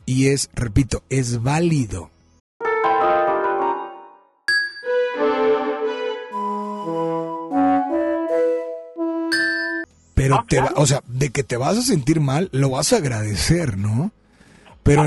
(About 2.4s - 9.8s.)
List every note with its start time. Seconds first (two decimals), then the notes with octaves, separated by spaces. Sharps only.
2.60 A4 A#4
2.84 E4 C5 G5 C6
3.00 F4 D#5 E6
3.27 G3 D4
3.44 B4
3.59 C#4 A#5
4.48 G#6
4.85 B4
5.17 C4 D4 A4
5.83 A4 B4
6.33 G#3 B5
6.84 E3
7.51 C#4 F#5
7.90 E4 D5
8.29 B4 E5
8.99 E4
9.32 G6 A6